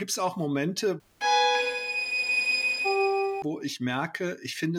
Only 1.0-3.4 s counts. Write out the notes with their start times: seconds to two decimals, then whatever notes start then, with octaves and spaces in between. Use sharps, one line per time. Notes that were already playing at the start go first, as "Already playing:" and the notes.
1.21 B4 G#5
1.57 D#7
2.85 G4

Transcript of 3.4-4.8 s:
wo ich merke, ich finde